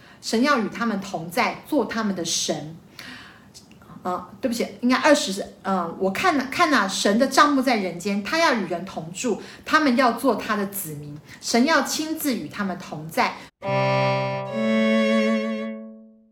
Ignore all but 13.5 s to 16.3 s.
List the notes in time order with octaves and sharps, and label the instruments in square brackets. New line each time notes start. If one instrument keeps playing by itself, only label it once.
[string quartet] C3 G3
A3 C#5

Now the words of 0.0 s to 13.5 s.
神要与他们同在，做他们的神。”嗯，对不起，应该二十。嗯，我看了，看哪，神的帐幕在人间，他要与人同住，他们要做他的子民，神要亲自与他们同在，